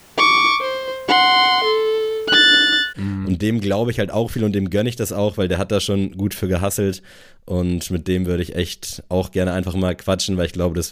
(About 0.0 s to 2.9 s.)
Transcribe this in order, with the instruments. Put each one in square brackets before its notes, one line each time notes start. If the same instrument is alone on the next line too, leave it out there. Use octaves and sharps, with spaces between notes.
[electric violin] C#6 D6
C5
F#5 C6
A4
F#6 A6